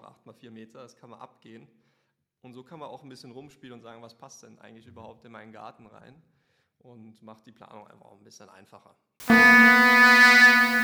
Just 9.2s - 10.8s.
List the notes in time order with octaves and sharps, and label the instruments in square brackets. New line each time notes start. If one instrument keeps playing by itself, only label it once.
[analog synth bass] A#3 [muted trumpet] B3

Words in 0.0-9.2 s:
8 mal 4 Meter, das kann man abgehen. Und so kann man auch ein bisschen rumspielen und sagen, was passt denn eigentlich überhaupt in meinen Garten rein und macht die Planung einfach auch ein bisschen einfacher.